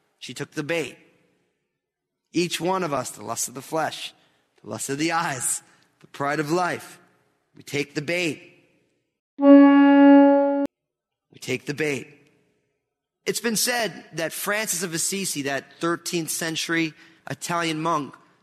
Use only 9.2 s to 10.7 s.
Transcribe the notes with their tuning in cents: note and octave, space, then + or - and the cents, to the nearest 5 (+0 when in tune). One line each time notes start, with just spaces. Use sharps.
C#4 +20